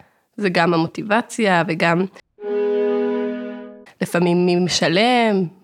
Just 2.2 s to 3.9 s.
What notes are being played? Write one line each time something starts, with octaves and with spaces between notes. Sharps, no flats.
G#3 B3 G#4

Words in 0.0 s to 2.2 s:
זה גם המוטיבציה וגם